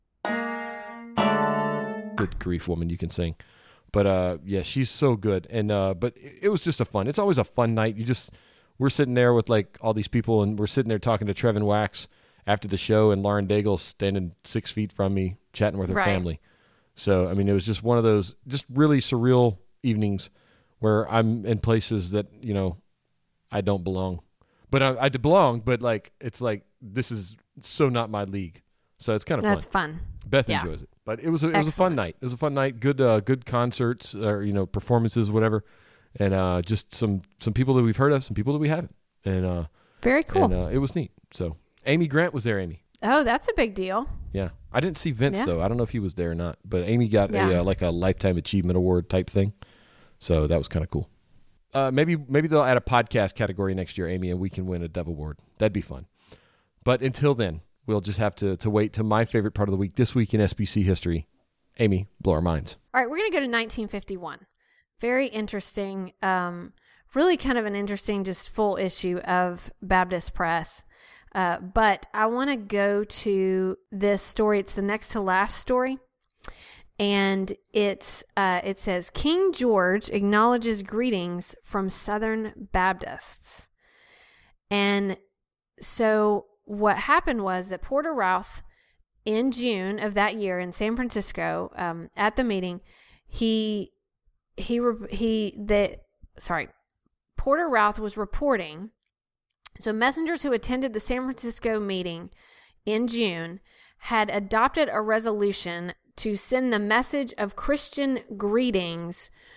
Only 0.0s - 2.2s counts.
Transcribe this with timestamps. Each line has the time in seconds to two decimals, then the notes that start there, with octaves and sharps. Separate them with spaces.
0.25 G#3 A#3
1.18 D3 F#3 G#3 A3 A4 D5 E5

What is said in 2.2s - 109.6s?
good grief, woman, you can sing. But uh, yeah, she's so good. And uh, but it, it was just a fun. It's always a fun night. You just we're sitting there with like all these people, and we're sitting there talking to Trevin Wax after the show, and Lauren Daigle standing six feet from me, chatting with her Right. family. So I mean, it was just one of those just really surreal evenings where I'm in places that you know I don't belong, but I, I belong. But like it's like this is so not my league. So it's kind of That's fun. fun. Beth Yeah. enjoys it, but it was a, it was a fun night. It was a fun night. Good uh, good concerts or you know performances, whatever, and uh, just some some people that we've heard of, some people that we haven't, and uh, Very cool. and uh, it was neat. So Amy Grant was there. Amy, oh, that's a big deal. yeah, I didn't see Vince Yeah. though. I don't know if he was there or not, but Amy got a Yeah. uh, like a lifetime achievement award type thing, so that was kind of cool. Uh, maybe maybe they'll add a podcast category next year, Amy, and we can win a Dove Award. That'd be fun. But until then, we'll just have to to wait to my favorite part of the week this week in SBC history. Amy, blow our minds. All right, we're going to go to 1951. Very interesting. Um, really kind of an interesting, just full issue of Baptist Press. Uh, but I want to go to this story. It's the next to last story. And it's uh, it says King George acknowledges greetings from Southern Baptists. And so what happened was that Porter Routh in June of that year in San Francisco um, at the meeting, he he re- he the sorry Porter Routh was reporting. So messengers who attended the San Francisco meeting in June had adopted a resolution to send the message of Christian greetings